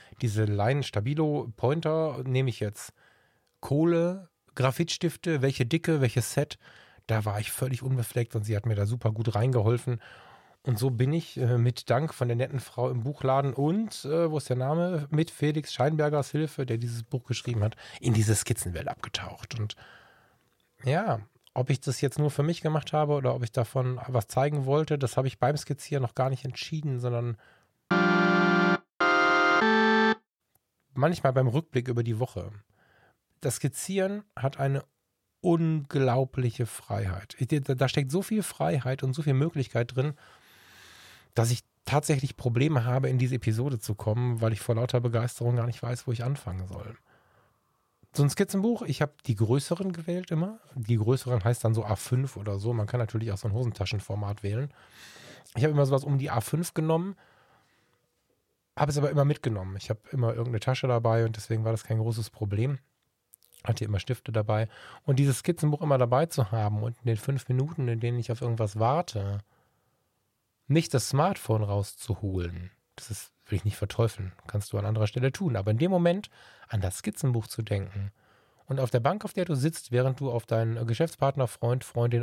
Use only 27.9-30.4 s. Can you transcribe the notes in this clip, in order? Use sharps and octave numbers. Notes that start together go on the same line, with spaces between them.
F3 G3 D4 F4
D#4 F4 G4 C5 F5
A3 G4 A4